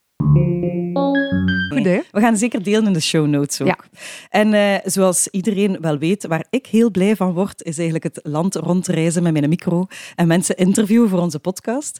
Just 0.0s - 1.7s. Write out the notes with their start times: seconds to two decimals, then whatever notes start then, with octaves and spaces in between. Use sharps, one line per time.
0.20 D2
0.36 F3
0.63 F3
0.96 C#4
1.15 G#6
1.32 F#2
1.48 G6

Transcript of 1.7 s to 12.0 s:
goed, hè? We gaan zeker delen in de show notes ook. Ja. En eh, zoals iedereen wel weet, waar ik heel blij van word, is eigenlijk het land rondreizen met mijn micro en mensen interviewen voor onze podcast.